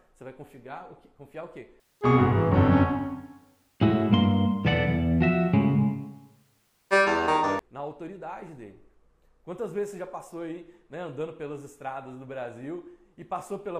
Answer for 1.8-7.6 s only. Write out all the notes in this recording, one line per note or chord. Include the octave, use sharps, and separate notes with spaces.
C2 B2 G#4 C#6
G1 G#2 F#4
E3
G1 F2 D3 F#3
C#4
A2 G#3 E4 F#4
G2 A#3 C6
B1 E2 B3 A4 D5 F#5
E2
F3 F#4 E5
A2 C#3 G#3
G3
E2
D#3
G2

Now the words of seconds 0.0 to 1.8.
Você vai confiar, confiar o quê?